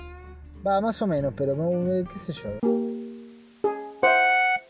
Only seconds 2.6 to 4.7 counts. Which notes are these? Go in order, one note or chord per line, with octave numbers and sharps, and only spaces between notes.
A#3 G4
G#4
C5 E5 F#5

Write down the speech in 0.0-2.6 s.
Va, más o menos, pero me, qué sé yo.